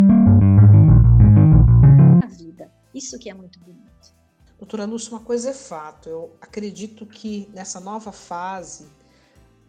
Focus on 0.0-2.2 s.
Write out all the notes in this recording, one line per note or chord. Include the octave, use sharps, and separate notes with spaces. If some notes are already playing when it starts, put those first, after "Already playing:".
Already playing: G3
A#3
G2
G2
G#2
D#3
A#1
A#1
G#2
D#3
A#1
A#1
C#3
F3